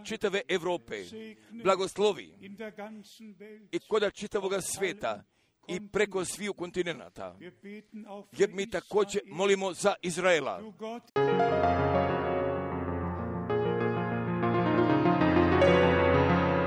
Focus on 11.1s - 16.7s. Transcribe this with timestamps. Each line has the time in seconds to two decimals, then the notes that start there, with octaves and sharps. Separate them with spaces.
11.16 C#3 G#4
11.28 A#4
11.32 F#3
11.39 F5
11.48 F2 D#5
11.63 F2 F5
11.79 C#3
11.94 F#3 C#5
12.10 F2 F#4
12.25 F2
12.41 C#3
12.57 F#3
12.72 F2
12.88 F2
13.03 F3
13.19 A#2
13.34 F3
13.50 A#2 G#4
13.65 F3 A#4
13.80 A#2 G#4
13.96 F3 F4
14.12 A#2
14.27 F3
14.42 A#2 F4
14.54 F4
14.58 F3
14.66 D#4
14.74 A#2 F4
14.89 C#3 D#4
15.05 F3 F4
15.21 F2 D#4
15.36 F2 F4
15.52 C#3 F#4
15.61 C#5
15.67 F3 B4
15.83 F2
15.99 F2
16.14 C#3
16.29 F3